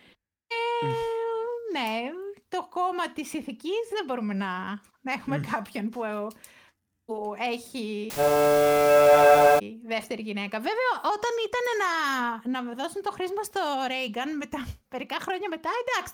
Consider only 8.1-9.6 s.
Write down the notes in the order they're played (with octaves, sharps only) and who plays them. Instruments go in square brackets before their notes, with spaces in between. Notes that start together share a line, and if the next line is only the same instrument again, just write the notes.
[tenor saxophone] D3